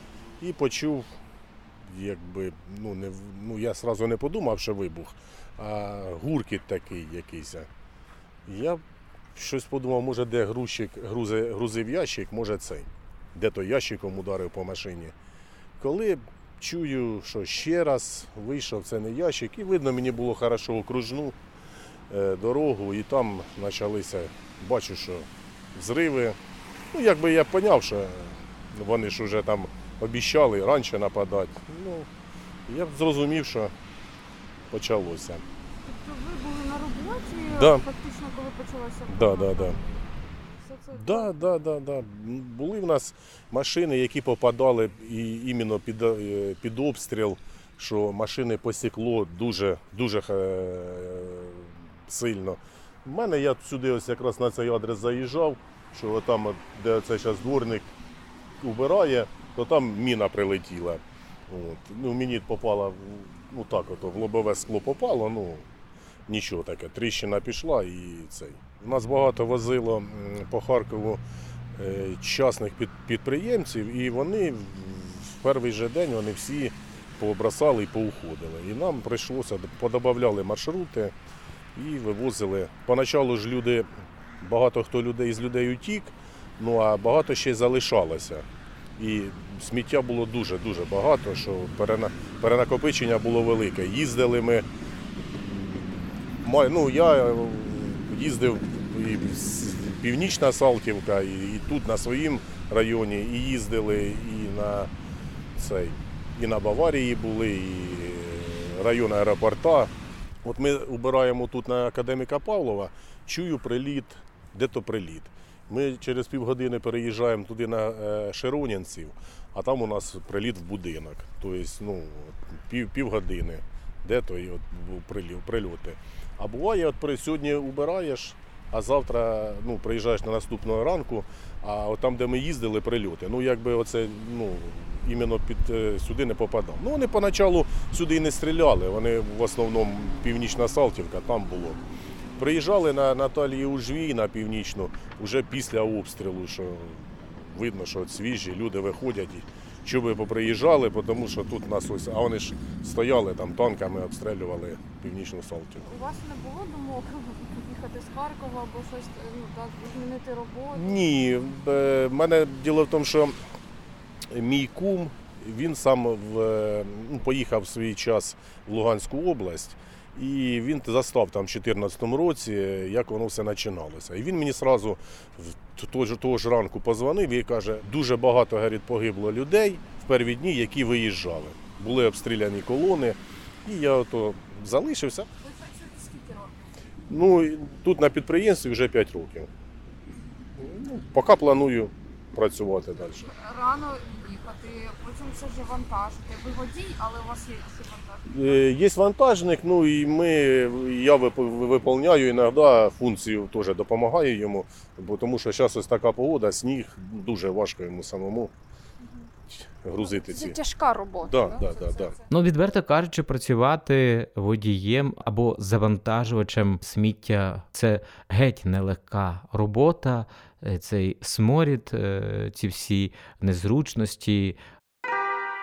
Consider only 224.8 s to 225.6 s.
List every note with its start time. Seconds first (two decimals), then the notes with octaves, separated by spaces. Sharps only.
225.04 B4
225.08 A#4
225.12 G4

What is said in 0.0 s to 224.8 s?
і почув якби, ну, не, ну, я одразу не подумав, що вибух, а гуркіт такий якийсь. Я щось подумав, може, де грузчик грузи, грузив ящик, може цей, де то ящиком ударив по машині. Коли чую, що ще раз вийшов, це не ящик, і видно, мені було хорошо окружну е, дорогу, і там почалися, бачу, що взриви. Ну, якби я поняв, що вони ж вже там обіцяли раніше нападати. Ну, я б зрозумів, що почалося. Тобто ви були на роботі Да. фактично, коли почалося Да, да. Все це Да, да, да, да. Були в нас машини, які попадали і іменно під, е, під обстріл, що машини посікло дуже, дуже е, сильно. У мене я сюди ось якраз на цей адрес заїжджав, що отам, от, де це зараз дворник убирає, то там міна прилетіла. От. Ну, мені попала, ну так, ото, в лобове скло попало, ну нічого таке. Тріщина пішла і цей. У нас багато возило по Харкову е, частних під, підприємців, і вони в перший же день вони всі пообросали і поуходили. І нам прийшлося, подобавляли маршрути і вивозили. Поначалу ж люди, багато хто людей з людей утік, ну а багато ще й залишалося. І сміття було дуже-дуже багато, що перенакопичення було велике. Їздили ми. Ну, я е, їздив і Північна Салтівка, і, і тут на своїм районі, і їздили і на цей, і на Баварії були, і е, район аеропорта. От ми убираємо тут на академіка Павлова, чую приліт, де то приліт. Ми через півгодини переїжджаємо туди на е, Широнянців, а там у нас приліт в будинок. Тобто, ну, пів, півгодини, де то і от прильоти. А буває, от сьогодні убираєш, а завтра ну, приїжджаєш на наступного ранку, а от там, де ми їздили, прильоти. Ну, якби оце, ну, іменно під е, сюди не попадав. Ну, вони поначалу сюди і не стріляли, вони в основному північна Салтівка там було. Приїжджали на Наталії Ужвій на північну вже після обстрілу, що видно, що свіжі люди виходять. Ви поприїжджали, тому що тут нас ось, а вони ж стояли там танками, обстрілювали північну Салтівку. У вас не було думок їхати з Харкова або щось ну, так, змінити роботу? Ні, в мене діло в тому, що мій кум він сам в, е, ну, поїхав в свій час в Луганську область, і він застав там в 2014 році, як воно все починалося. І він мені одразу того ж, того ж ранку позвонив і каже, дуже багато говорить, погибло людей в перві дні, які виїжджали. Були обстріляні колони. І я ото залишився. Ну, тут на підприємстві вже 5 років. Ну, поки планую працювати далі. Рано Е, Є вантажник, ну і ми, я вип- виповняю іноді функцію, теж допомагаю йому, бо тому що зараз ось така погода, сніг, дуже важко йому самому грузити Це тяжка робота. Да, да, да, це- да. це- Ну, відверто кажучи, працювати водієм або завантажувачем сміття це геть нелегка робота. Е, Цей сморід, е, ці всі незручності,